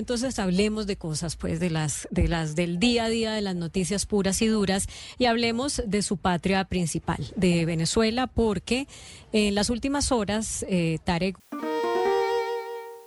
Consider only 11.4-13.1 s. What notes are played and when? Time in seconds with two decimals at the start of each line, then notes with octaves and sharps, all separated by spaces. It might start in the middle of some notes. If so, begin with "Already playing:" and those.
11.52 D4
11.63 D#4 A#4
11.83 F4
11.95 F#4
12.05 G4